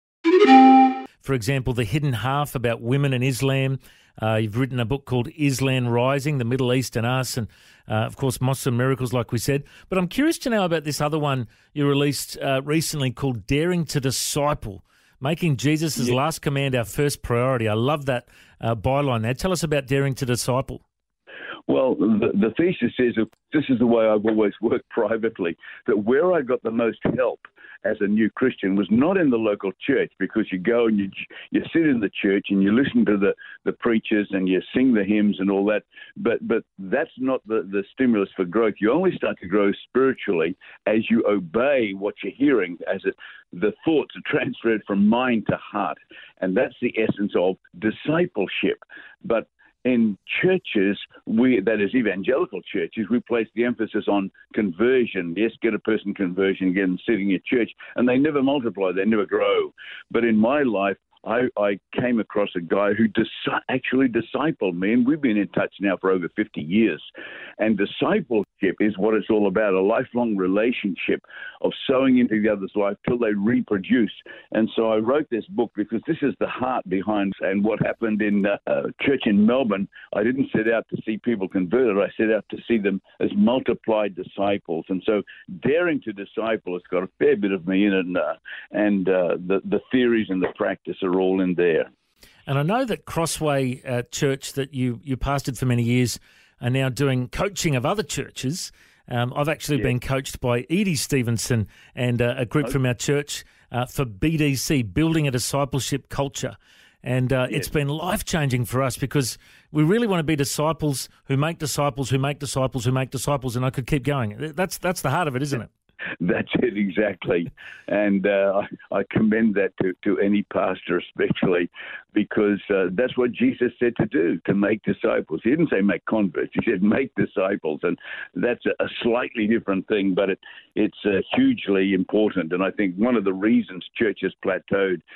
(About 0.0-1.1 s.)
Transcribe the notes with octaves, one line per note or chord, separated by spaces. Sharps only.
E4
F#4
G#4
C4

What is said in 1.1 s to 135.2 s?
for example, The Hidden Half about women and Islam. Uh, you've written a book called Islam Rising, The Middle East and Us, and uh, of course, Muslim Miracles, like we said. But I'm curious to know about this other one you released uh, recently called Daring to Disciple. Making Jesus' last command our first priority. I love that uh, byline there. Tell us about Daring to Disciple. Well, the, the thesis is this is the way I've always worked privately that where I got the most help as a new Christian was not in the local church because you go and you you sit in the church and you listen to the, the preachers and you sing the hymns and all that, but but that's not the, the stimulus for growth. You only start to grow spiritually as you obey what you're hearing, as it, the thoughts are transferred from mind to heart, and that's the essence of discipleship. But in churches, we that is evangelical churches, we place the emphasis on conversion. Yes, get a person conversion, get them sitting in church, and they never multiply, they never grow. But in my life, I, I came across a guy who dis- actually discipled me, and we've been in touch now for over 50 years. And discipleship is what it's all about a lifelong relationship of sowing into the other's life till they reproduce. And so I wrote this book because this is the heart behind and what happened in uh, church in Melbourne. I didn't set out to see people converted, I set out to see them as multiplied disciples. And so daring to disciple has got a fair bit of me in it, and, uh, and uh, the, the theories and the practice are all in there. And I know that Crossway uh, Church that you, you pastored for many years are now doing coaching of other churches. Um, I've actually been coached by Edie Stevenson and uh, a group from our church uh, for BDC, Building a Discipleship Culture. And uh, it's been life changing for us because we really want to be disciples who make disciples who make disciples who make disciples. And I could keep going. That's, that's the heart of it, isn't it? That's it exactly, and uh, I commend that to, to any pastor, especially because uh, that's what Jesus said to do to make disciples. He didn't say make converts; he said make disciples, and that's a, slightly different thing, but it, it's uh, hugely important. And I think one of the reasons churches plateaued